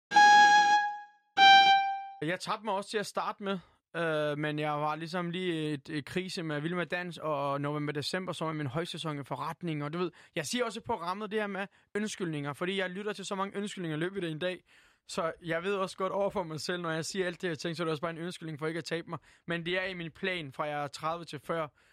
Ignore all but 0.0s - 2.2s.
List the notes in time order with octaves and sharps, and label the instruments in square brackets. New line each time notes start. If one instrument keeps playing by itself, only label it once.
[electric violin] G#5
G5